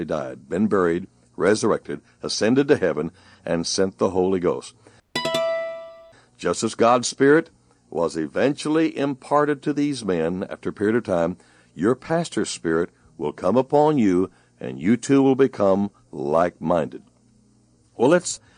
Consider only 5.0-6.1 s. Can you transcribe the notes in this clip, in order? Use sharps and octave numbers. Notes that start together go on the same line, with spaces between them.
B5
E5
D6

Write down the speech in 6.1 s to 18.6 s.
Just as God's Spirit was eventually imparted to these men after a period of time, your pastor's spirit will come upon you, and you too will become like minded. Well, let's